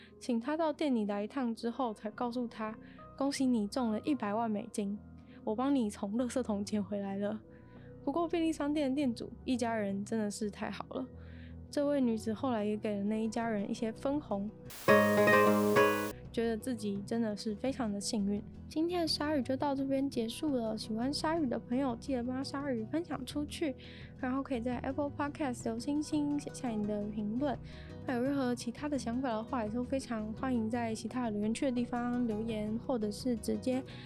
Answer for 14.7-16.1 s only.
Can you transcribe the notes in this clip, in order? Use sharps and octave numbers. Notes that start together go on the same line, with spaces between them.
G#2 C#5 D#5
G#3
D#5
C5 D5
G#2
G#2 B4 C#5